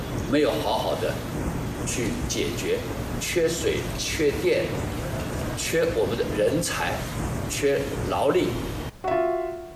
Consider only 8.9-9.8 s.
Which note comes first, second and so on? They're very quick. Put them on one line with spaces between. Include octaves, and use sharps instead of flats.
F#4 E5 F4